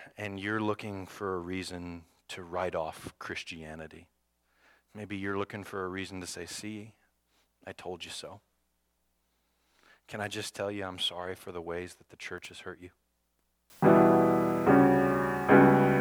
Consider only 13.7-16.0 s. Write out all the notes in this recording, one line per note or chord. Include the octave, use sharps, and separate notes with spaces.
E2 B2 G3 B3 E4
D2 C#3 G3 C#4
C#2 C#3 G3 B3 F#4